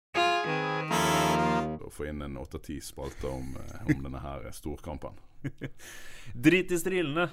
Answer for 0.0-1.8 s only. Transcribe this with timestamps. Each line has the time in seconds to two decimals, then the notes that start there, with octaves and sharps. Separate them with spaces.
0.15 F4 G#4
0.47 D#3 C4 B4
0.91 D#2 F3 A#3 C#4 E4 A4
1.37 F4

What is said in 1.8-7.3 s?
og få inn en åtte-ti spalter om, eh, om denne her storkampen. Drit i strilene.